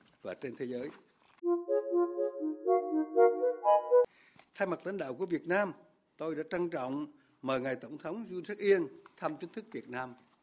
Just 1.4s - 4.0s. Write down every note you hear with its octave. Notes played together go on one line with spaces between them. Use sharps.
F4
G#4 C#5
F4
G#4 C#5
D#4
F#4 A#4 F5
D#4
F#4 A#4 F5
B4
D#5 G#5 B5
B4